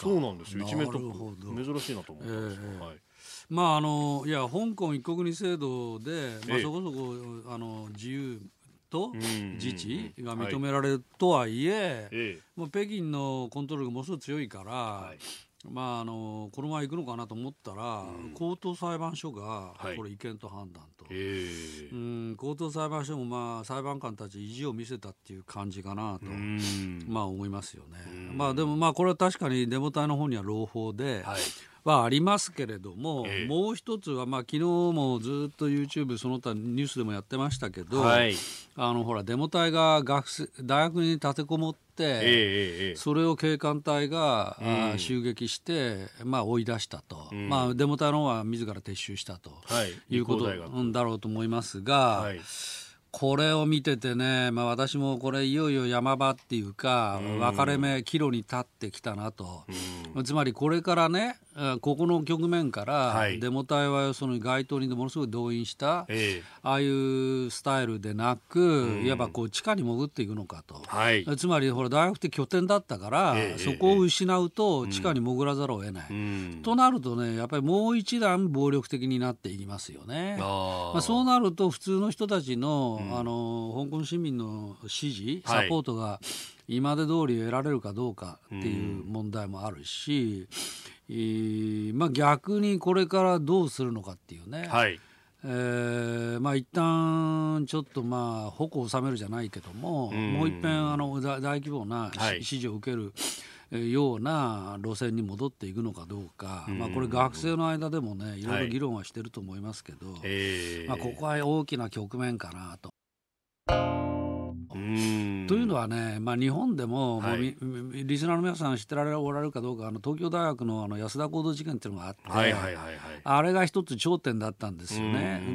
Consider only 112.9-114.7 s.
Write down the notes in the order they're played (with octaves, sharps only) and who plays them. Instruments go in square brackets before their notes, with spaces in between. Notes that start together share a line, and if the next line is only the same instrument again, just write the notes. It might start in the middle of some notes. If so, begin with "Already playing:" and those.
[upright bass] F2 B2 [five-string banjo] F3 G#3 [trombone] D4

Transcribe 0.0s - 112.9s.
そうなんですよ。一面トップ。珍しいなと思ったんです。よ、えー、はい。まああのいや香港一国二制度で、まあ、そこそこ、えあの自由と自治が認められるとはいえ、はい、もう北京のコントロールがものすごく強いから、はい、まあ、あのこのまま行くのかなと思ったら、うん、高等裁判所がこれ違憲と判断と、はい、うん、高等裁判所も、まあ、裁判官たち意地を見せたっていう感じかなと、まあ、思いますよね。まあ、でも、まあ、これは確かにデモ隊の方には朗報で、はい はありますけれども、えー、もう一つは、まあ昨日もずっと YouTube その他ニュースでもやってましたけど、はい、あのほらデモ隊が学生大学に立てこもって、えー、それを警官隊が、うん、襲撃して、まあ、追い出したと、うん、まあ、デモ隊の方は自ら撤収したと、はい、いうことだろうと思いますが、はいこれを見ててね、まあ、私もこれいよいよ山場っていうか、分かれ目、岐路に立ってきたなと、つまりこれからね、ここの局面から、デモ隊はその街頭にものすごい動員した、ああいうスタイルでなく、いわばこう地下に潜っていくのかと、つまりほら大学って拠点だったから、そこを失うと地下に潜らざるを得ない、となるとね、やっぱりもう一段暴力的になっていきますよね。まあ、そうなると普通の人たちの、あの香港市民の支持、サポートが今まで通り得られるかどうかっていう問題もあるし、まあ、逆にこれからどうするのかっていうね。はい。ええー、まあ一旦ちょっとまあ矛を収めるじゃないけども、もう一遍あの大規模な支持を受ける、ような路線に戻っていくのかどうか、まあ、これ、学生の間でもね、いろいろ議論はしてると思いますけど、はい、まあ、ここは大きな局面かなと。